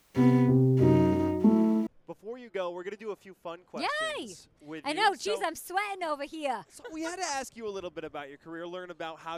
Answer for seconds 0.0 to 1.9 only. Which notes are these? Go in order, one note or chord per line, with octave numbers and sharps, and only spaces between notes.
C3 B3
C3
F#2 D#4
F#3
A3 E4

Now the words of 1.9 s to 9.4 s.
Before you go, we're going to do a few fun questions with I you. know. So- I'm sweating over here. So we had to ask you a little bit about your career, learn about how